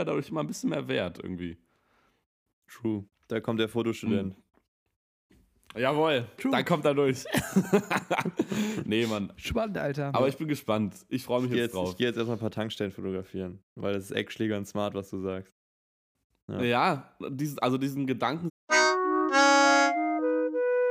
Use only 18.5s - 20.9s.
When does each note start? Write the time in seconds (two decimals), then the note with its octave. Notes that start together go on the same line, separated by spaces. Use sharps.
18.71 B3 D#4 F#4
19.01 D#4
19.31 C#4 D#4
19.61 F5
19.92 D#4
20.22 B4
20.53 B4